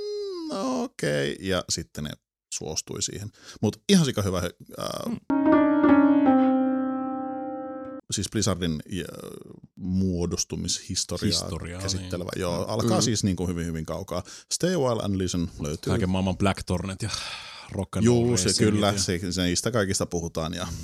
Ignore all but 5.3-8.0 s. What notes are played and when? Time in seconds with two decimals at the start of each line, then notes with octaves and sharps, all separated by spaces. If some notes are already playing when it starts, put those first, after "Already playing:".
Already playing: C#4 D#4
5.46 D#4
5.52 D4
5.83 D4
5.89 C#4
6.26 C4